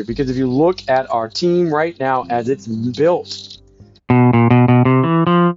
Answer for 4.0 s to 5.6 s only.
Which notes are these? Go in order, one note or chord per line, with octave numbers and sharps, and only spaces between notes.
B2
A#2
B2
B2
C3
E3
F3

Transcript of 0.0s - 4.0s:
Because if you look at our team right now as it's built,